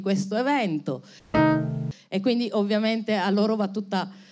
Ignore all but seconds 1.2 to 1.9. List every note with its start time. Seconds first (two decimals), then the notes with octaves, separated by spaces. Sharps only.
1.34 C3 D#3 A3 D#4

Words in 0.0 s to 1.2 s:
questo evento